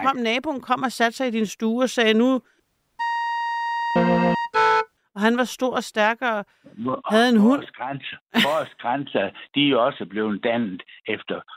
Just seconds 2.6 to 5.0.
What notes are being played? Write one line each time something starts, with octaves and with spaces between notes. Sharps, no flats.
A#5
F3 A#3 C5
A4 B4 G#5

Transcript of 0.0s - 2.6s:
kom naboen, kom og satte sig i din stue og sagde nu,